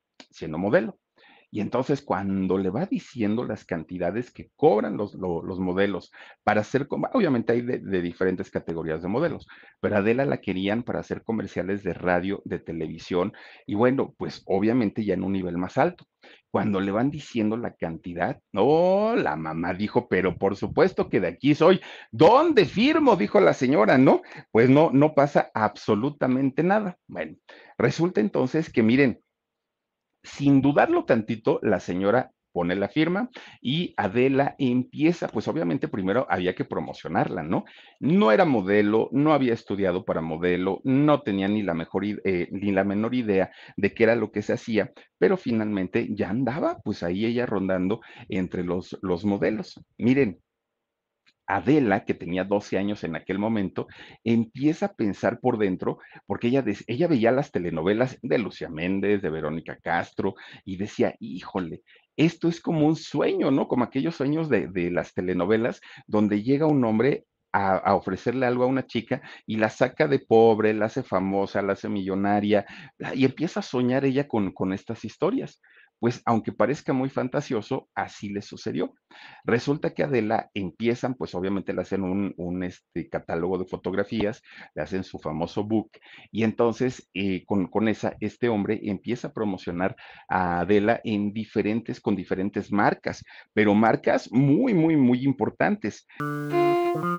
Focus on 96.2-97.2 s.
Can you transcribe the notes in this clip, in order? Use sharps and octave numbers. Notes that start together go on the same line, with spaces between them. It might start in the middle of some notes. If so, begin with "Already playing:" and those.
Already playing: D3
F4
D#3
F3